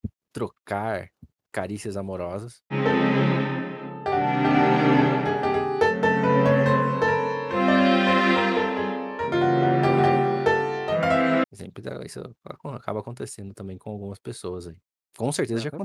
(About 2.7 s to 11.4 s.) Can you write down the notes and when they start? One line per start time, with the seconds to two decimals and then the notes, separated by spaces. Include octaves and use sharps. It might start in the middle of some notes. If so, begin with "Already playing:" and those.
Already playing: C#3 F3 G#3 C4 D#4 G#4
2.86 A4
4.06 G4
4.12 C3 D#3 G3 A#3 D4 F#4
4.45 G4
4.54 F#4
4.97 G#4
5.26 G#4
5.43 G4
5.54 G#4
5.81 C#3 F#3 A3 C4 A4
6.03 A4
6.23 B4
6.46 C#5
6.66 C5
7.02 A4
7.08 A#4
7.51 G3 C4 F4 C5
7.68 D5
7.78 C#5
8.07 C5
8.35 A#4
8.57 A4
8.77 G#4
9.19 C#3 E3 G3 A#3 A#4
9.32 F4
9.41 F#4
9.62 F#4
9.83 G4
9.98 F#4
10.04 G4
10.46 A4
10.88 E3 G#3 C4 D#5
11.03 F5
11.10 E5